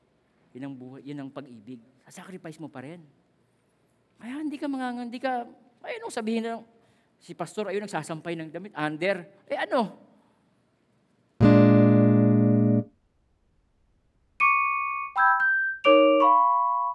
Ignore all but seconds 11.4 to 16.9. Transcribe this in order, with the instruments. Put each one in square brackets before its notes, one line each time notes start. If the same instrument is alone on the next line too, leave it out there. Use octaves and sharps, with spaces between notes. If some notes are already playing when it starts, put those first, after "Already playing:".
[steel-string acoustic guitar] A#2 G#3 D4
[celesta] C#6 D6 C#7 D#7
G5 B5 E6 G6 G#6
G6
D#4 A#4 C#5 D6 D7 F7
F5 B5 C#6